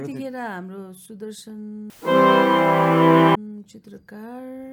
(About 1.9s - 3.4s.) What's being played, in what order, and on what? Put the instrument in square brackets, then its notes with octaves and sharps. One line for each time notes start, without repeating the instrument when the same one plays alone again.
[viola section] E3 G3 C4 C5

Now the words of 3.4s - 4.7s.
चित्रकार